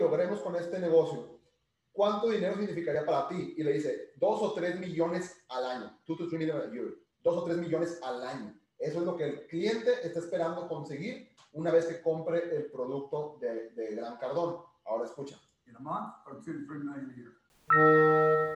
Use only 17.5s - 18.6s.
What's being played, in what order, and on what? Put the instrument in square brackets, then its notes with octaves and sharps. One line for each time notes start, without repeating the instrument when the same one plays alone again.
[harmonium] D#3 [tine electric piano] E6 A#6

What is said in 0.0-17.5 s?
logremos con este negocio, ¿cuánto dinero significaría para ti? Y le dice, dos o tres millones al año. Two to three million a year. Dos o tres millones al año. Eso es lo que el cliente está esperando conseguir una vez que compre el producto de, de Gran Cardón. Ahora escucha. In a month or two to three million a year?